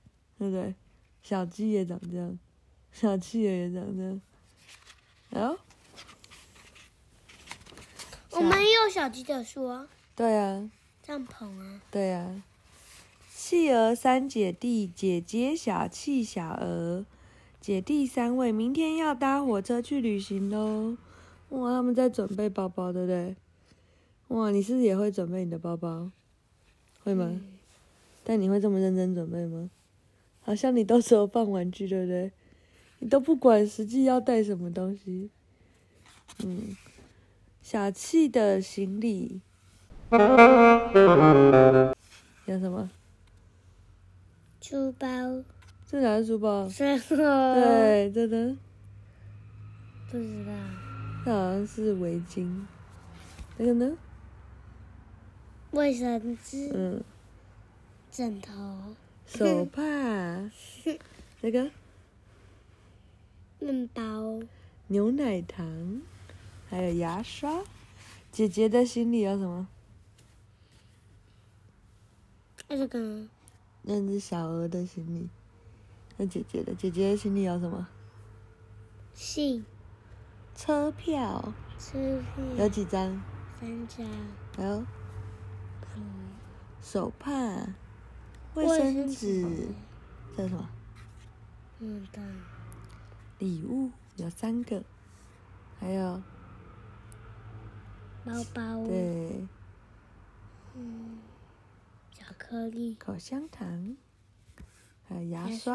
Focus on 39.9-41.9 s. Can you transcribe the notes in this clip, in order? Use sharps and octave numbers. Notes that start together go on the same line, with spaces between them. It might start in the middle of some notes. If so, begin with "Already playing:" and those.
A#3
G#3
C4
A#3
C4
A#3
G3
F3
C#3
D#3
C#3
C3
C3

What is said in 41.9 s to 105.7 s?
有什么？书包。这哪是书包？是对，真的。不知道。这好像是围巾。那个呢？卫生纸，嗯，枕头，手帕，那个，面包，牛奶糖，还有牙刷。姐姐的心里有什么？这个，那只小鹅的行李。那姐姐的，姐姐的心里有什么？信，车票，车票，有几张？三张。还有。手帕、卫生纸，这是什么？嗯，对。礼物有三个，还有包包。对。嗯，巧克力、口香糖，还有牙刷。